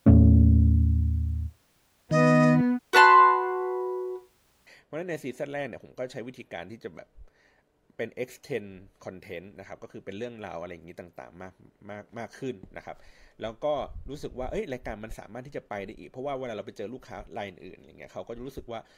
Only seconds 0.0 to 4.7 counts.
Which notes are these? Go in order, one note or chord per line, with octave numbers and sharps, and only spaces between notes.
D#2 A2 A3 C#4
D#3 B3 D#5
F#4 B4 A5 C6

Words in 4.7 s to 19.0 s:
เพราะฉะนั้นในซีซั่นแรกเนี่ย ผมก็ใช้วิธีการที่จะแบบ เป็น extend content นะครับก็คือเป็นเรื่องราวอะไรอย่างนี้ต่างๆ มาก มากมากขึ้นนะครับแล้วก็รู้สึกว่าเอ้ยรายการมันสามารถที่จะไปได้อีก เพราะว่าเวลาเราไปเจอลูกค้ารายอื่นอย่างเงี้ยเขาก็จะรู้สึกว่า